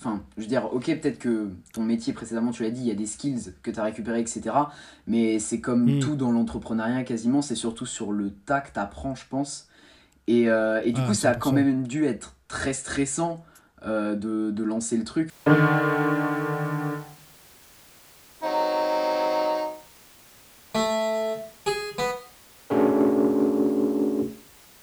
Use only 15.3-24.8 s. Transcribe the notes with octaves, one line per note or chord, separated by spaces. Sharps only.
D3 D#3
F#3 C4 D#4
A3
G#4
B3
A3 C#4 D4 F#4 G#4 A#4